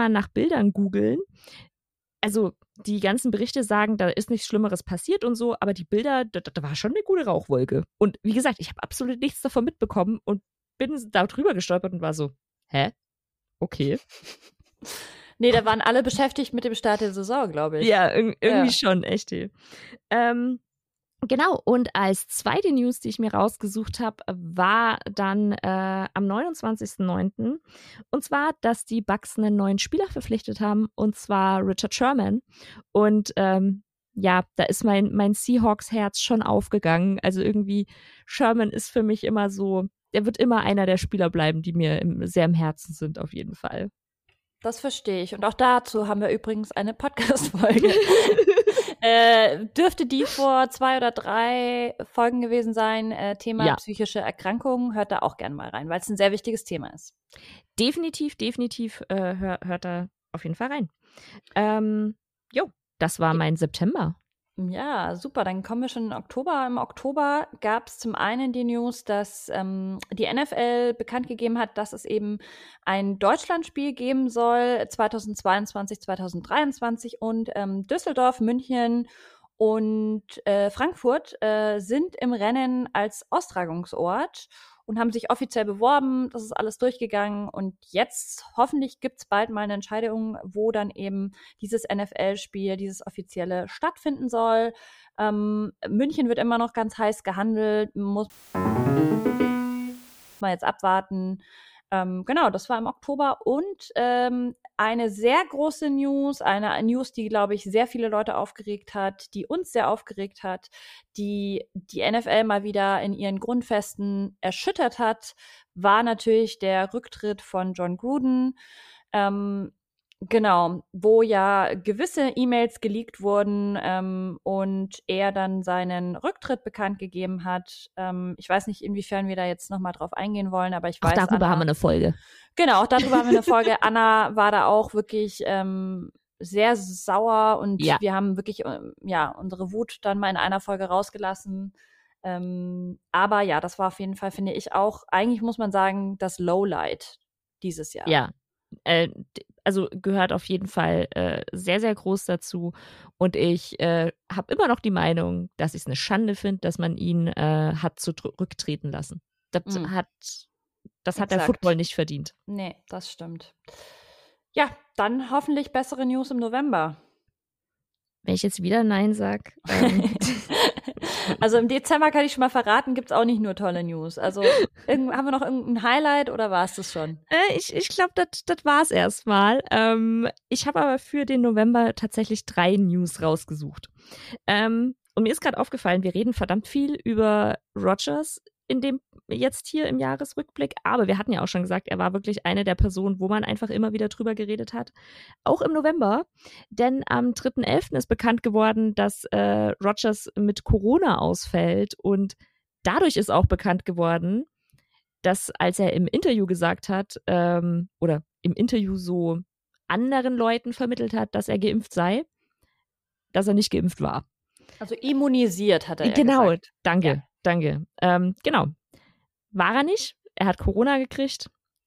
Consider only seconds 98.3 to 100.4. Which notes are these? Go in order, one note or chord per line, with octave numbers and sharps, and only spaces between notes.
F#2
A2
B2
C#3
D#3
A3
B3
B3